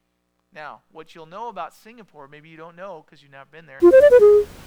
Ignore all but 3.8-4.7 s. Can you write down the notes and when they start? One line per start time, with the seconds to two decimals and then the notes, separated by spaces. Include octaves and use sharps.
3.82 F4
3.92 C5
4.01 D5
4.11 B4
4.21 G#4